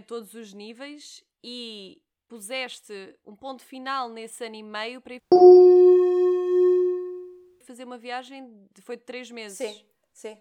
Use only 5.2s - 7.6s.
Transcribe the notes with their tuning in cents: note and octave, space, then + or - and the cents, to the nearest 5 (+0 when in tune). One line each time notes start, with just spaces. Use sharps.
F#4 -40